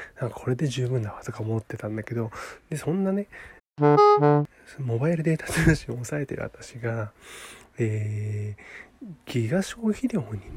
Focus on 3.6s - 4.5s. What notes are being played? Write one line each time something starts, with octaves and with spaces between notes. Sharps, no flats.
D3
G#4
D3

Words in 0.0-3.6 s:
なんかこれで十分だわとか思ってたんだけどでそんなね